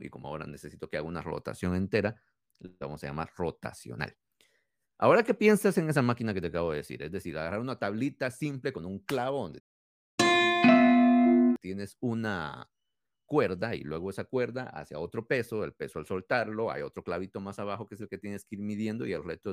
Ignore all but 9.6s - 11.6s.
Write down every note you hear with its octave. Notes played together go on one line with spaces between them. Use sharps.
F4
B3 E5